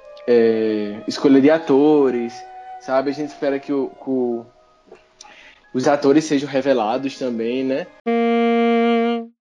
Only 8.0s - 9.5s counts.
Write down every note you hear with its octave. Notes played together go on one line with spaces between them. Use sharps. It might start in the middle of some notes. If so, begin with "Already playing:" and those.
A#3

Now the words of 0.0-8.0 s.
é, escolha de atores, sabe? A gente espera que, o, que os atores sejam revelados também, né?